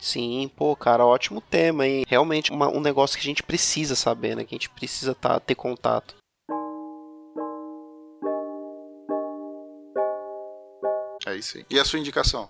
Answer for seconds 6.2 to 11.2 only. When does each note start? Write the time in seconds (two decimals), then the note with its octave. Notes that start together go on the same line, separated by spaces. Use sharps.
6.49 D#4 A#4 D5 G#5 C6
7.36 D#4 A#4 D5 G#5 C6
8.22 D4 G4 A#4 D#5 G#5
9.09 D4 G4 A#4 D#5 G#5
9.96 G4 C5 D#5 G#5
10.83 G4 C5 D#5 G#5